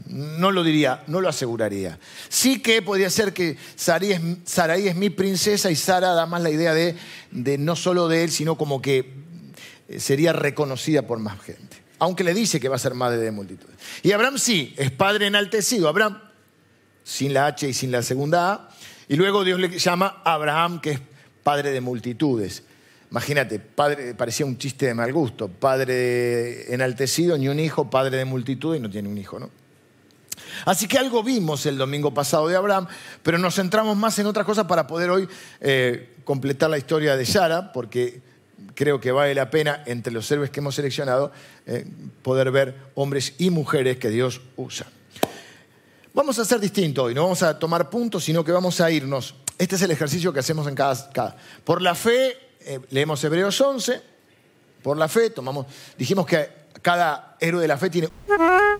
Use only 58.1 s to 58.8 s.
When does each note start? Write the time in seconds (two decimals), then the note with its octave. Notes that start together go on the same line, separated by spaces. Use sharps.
58.28 G#4
58.38 E4
58.48 F#4
58.59 G#4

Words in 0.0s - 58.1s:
no lo diría, no lo aseguraría. Sí que podría ser que Saraí es, mi princesa y Sara da más la idea de, de no solo de él, sino como que sería reconocida por más gente. Aunque le dice que va a ser madre de multitudes. Y Abraham sí, es padre enaltecido. Abraham, sin la H y sin la segunda A, y luego Dios le llama Abraham, que es padre de multitudes. Imagínate, padre, parecía un chiste de mal gusto. Padre enaltecido, ni un hijo, padre de multitudes y no tiene un hijo, ¿no? Así que algo vimos el domingo pasado de Abraham, pero nos centramos más en otras cosas para poder hoy eh, completar la historia de Sara, porque creo que vale la pena, entre los héroes que hemos seleccionado, eh, poder ver hombres y mujeres que Dios usa. Vamos a hacer distinto hoy, no vamos a tomar puntos, sino que vamos a irnos. Este es el ejercicio que hacemos en cada. Por la fe, eh, leemos Hebreos 11, por la fe, tomamos, dijimos que cada héroe de la fe tiene